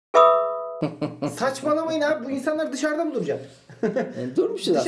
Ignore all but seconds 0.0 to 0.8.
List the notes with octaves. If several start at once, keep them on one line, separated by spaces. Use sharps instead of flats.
G#4 B4 E5 B5 D#6 E6